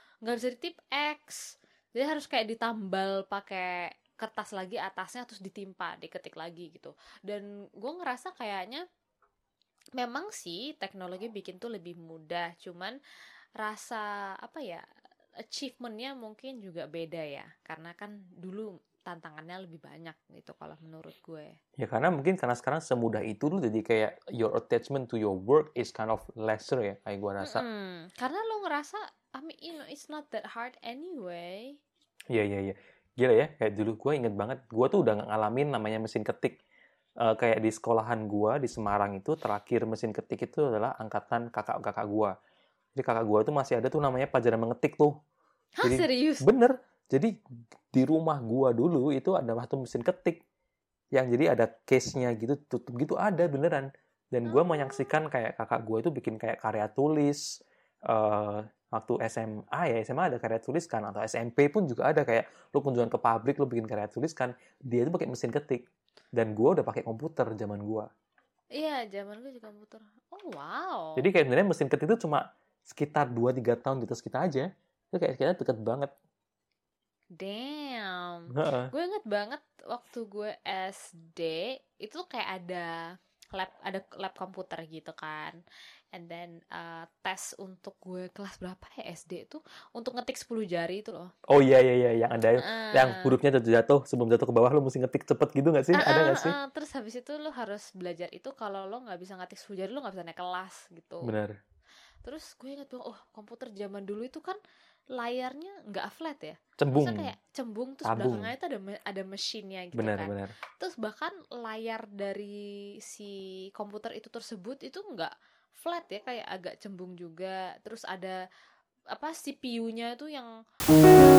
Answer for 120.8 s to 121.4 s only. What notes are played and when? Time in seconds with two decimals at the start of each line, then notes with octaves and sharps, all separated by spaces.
120.88 D#3
121.03 F#4
121.18 C#4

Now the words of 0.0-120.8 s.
nggak bisa ditip X, jadi harus kayak ditambal pakai kertas lagi atasnya terus ditimpa, diketik lagi gitu. Dan gue ngerasa kayaknya memang sih teknologi bikin tuh lebih mudah, cuman rasa apa ya achievementnya mungkin juga beda ya, karena kan dulu tantangannya lebih banyak gitu kalau menurut gue. Ya karena mungkin karena sekarang semudah itu lu jadi kayak your attachment to your work is kind of lesser ya kayak gua rasa. Mm-mm. Karena lo ngerasa, I mean, you know, it's not that hard anyway. Iya iya iya. Gila ya kayak dulu gua inget banget gua tuh udah ngalamin namanya mesin ketik. Eh, kayak di sekolahan gua di Semarang itu terakhir mesin ketik itu adalah angkatan kakak-kakak gua. Jadi kakak gua tuh masih ada tuh namanya pelajaran mengetik tuh. Hah Jadi- serius? Bener. Jadi di rumah gua dulu itu ada satu mesin ketik yang jadi ada case-nya gitu tutup gitu ada beneran. Dan gua menyaksikan kayak kakak gua itu bikin kayak karya tulis eh waktu SMA ya SMA ada karya tulis kan atau SMP pun juga ada kayak lu kunjungan ke pabrik lu bikin karya tulis kan dia itu pakai mesin ketik dan gua udah pakai komputer zaman gua. Iya, zaman gue juga komputer. Oh wow. Jadi kayak sebenarnya mesin ketik itu cuma sekitar 2-3 tahun di atas kita aja. Itu kayak kita deket banget. Damn. Heeh. Gue inget banget waktu gue SD itu kayak ada lab ada lab komputer gitu kan. And then uh, tes untuk gue kelas berapa ya SD itu untuk ngetik 10 jari itu loh. Oh iya iya iya yang ada Ah. yang hurufnya jatuh jatuh sebelum jatuh ke bawah lu mesti ngetik cepet gitu nggak sih? Ah, ada ah, nggak sih? ah, terus habis itu lo harus belajar itu kalau lo nggak bisa ngetik 10 jari lo nggak bisa naik kelas gitu. Benar. Terus gue inget banget, oh komputer zaman dulu itu kan layarnya nggak flat ya. Cembung. Maksudnya kayak cembung terus Tabung. belakangnya itu ada ada mesinnya gitu Benar kan. benar. Terus bahkan layar dari si komputer itu tersebut itu nggak flat ya, kayak agak cembung juga. Terus ada apa CPU-nya itu yang